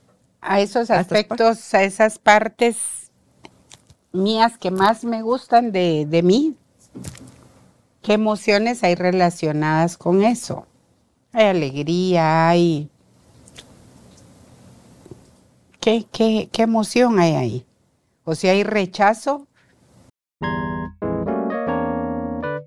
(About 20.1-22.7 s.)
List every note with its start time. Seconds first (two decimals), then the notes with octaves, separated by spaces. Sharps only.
20.41 G1 E2 G3 A#5 C6 G#6
21.02 A#1 F2 E3 G#3
21.26 G3 A3 A#3 C#4 F#4
21.50 A#3 C#5 D#5
21.67 E2 A#3 C4 D4 C#5 A#5
22.43 D3 B4 D5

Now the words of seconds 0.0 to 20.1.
A esos aspectos, a esas partes mías que más me gustan de, de mí. ¿Qué emociones hay relacionadas con eso? Hay alegría, hay... ¿Qué, qué, qué emoción hay ahí? O si hay rechazo,